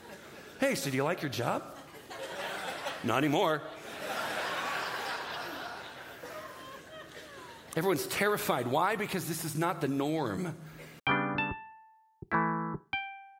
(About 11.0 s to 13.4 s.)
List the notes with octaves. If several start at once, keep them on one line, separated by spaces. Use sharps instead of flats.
C#3 G3 B3 D4 G5
A5
E3 A3 E4
G5